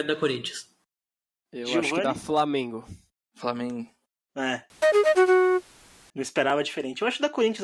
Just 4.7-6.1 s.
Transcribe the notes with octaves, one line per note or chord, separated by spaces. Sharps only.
D#5
G#4
D#5
F#4
F#4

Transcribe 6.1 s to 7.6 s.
não esperava diferente. Eu acho da Corinthians,